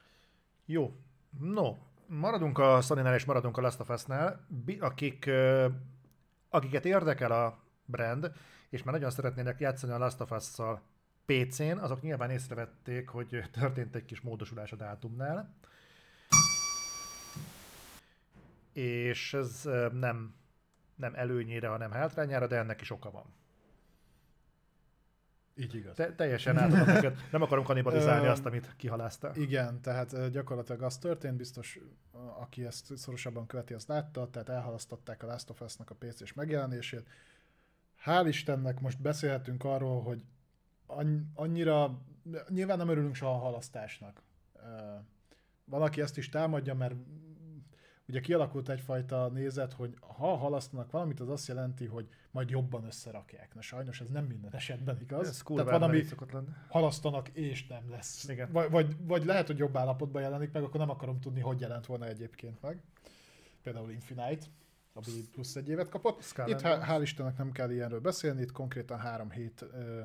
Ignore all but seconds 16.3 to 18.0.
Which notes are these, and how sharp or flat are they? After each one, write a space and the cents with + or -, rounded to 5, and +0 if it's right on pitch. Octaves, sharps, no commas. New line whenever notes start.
D6 -35